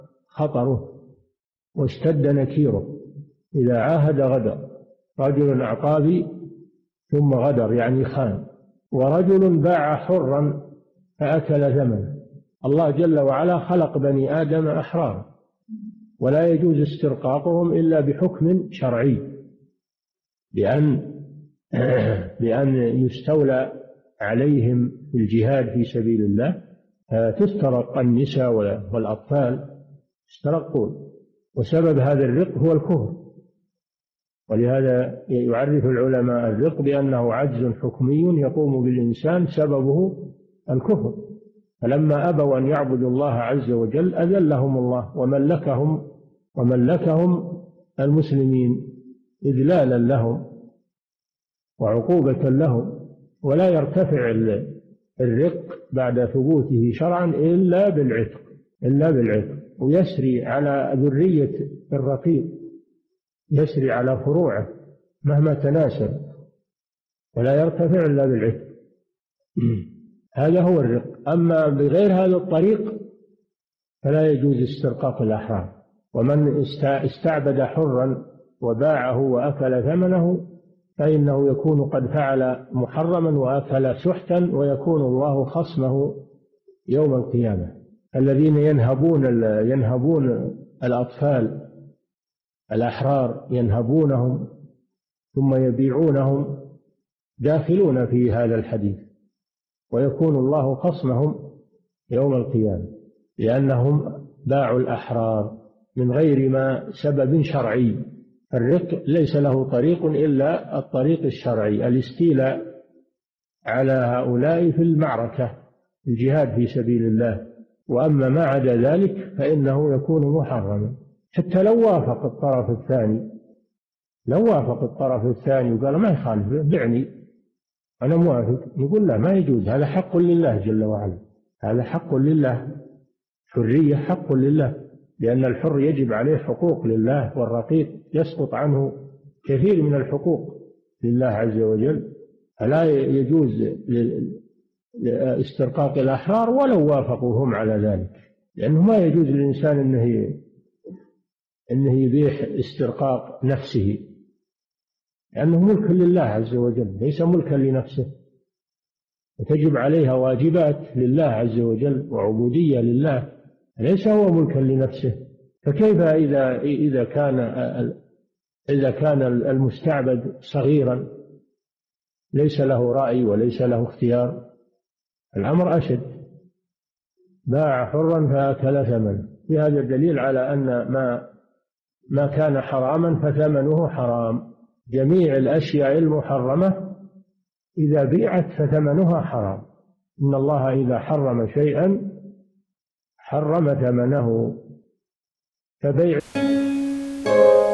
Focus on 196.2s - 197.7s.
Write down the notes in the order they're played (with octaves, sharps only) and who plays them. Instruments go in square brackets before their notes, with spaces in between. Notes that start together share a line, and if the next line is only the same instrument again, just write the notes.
[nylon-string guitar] C#4
[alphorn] G#3 [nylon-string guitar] C5 C#5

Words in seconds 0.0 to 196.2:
خطره واشتد نكيره. إذا عاهد غدر رجل أعطى ثم غدر يعني خان. ورجل باع حرا فأكل ثمنه. الله جل وعلا خلق بني آدم أحرارا. ولا يجوز استرقاقهم إلا بحكم شرعي. بأن بأن يستولى عليهم الجهاد في سبيل الله. تسترق النساء والأطفال يسترقون. وسبب هذا الرق هو الكفر. ولهذا يعرف العلماء الرق بأنه عجز حكمي يقوم بالإنسان سببه الكفر. فلما أبوا أن يعبدوا الله عز وجل أذلهم الله وملكهم وملكهم المسلمين إذلالا لهم وعقوبة لهم ولا يرتفع الرق بعد ثبوته شرعا إلا بالعتق إلا بالعتق. ويسري على ذرية الرقيق يسري على فروعه مهما تناسب ولا يرتفع إلا بالعتق. هذا هو الرق. أما بغير هذا الطريق فلا يجوز استرقاق الأحرار. ومن استعبد حرا وباعه وأكل ثمنه فإنه يكون قد فعل محرما وأكل سحتا ويكون الله خصمه يوم القيامة. الذين ينهبون ينهبون الأطفال الأحرار ينهبونهم ثم يبيعونهم داخلون في هذا الحديث ويكون الله خصمهم يوم القيامة لأنهم باعوا الأحرار. من غير ما سبب شرعي. الرق ليس له طريق إلا الطريق الشرعي الاستيلاء على هؤلاء في المعركة الجهاد في سبيل الله. وأما ما عدا ذلك فإنه يكون محرما. حتى لو وافق الطرف الثاني لو وافق الطرف الثاني وقال ما يخالف بعني أنا موافق. يقول لا ما يجوز. هذا حق لله جل وعلا. هذا حق لله. حرية حق لله. لأن الحر يجب عليه حقوق لله والرقيق يسقط عنه كثير من الحقوق لله عز وجل. فلا يجوز استرقاق الأحرار ولو وافقوا هم على ذلك لأنه ما يجوز للإنسان أنه أنه يبيح استرقاق نفسه لأنه ملك لله عز وجل ليس ملكا لنفسه. وتجب عليها واجبات لله عز وجل وعبودية لله. ليس هو ملكا لنفسه. فكيف إذا إذا كان إذا كان المستعبد صغيرا؟ ليس له رأي وليس له اختيار. الأمر أشد. باع حرا فأكل ثمن. في هذا الدليل على أن ما ما كان حراما فثمنه حرام. جميع الأشياء المحرمة إذا بيعت فثمنها حرام. إن الله إذا حرم شيئا حرم ثمنه كبيع